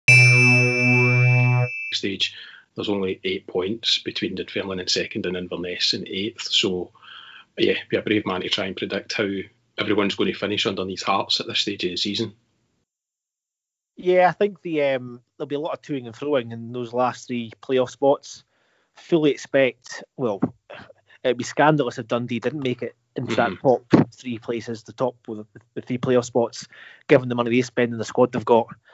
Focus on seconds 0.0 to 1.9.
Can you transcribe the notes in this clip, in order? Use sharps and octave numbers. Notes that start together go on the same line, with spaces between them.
B2 D7 E7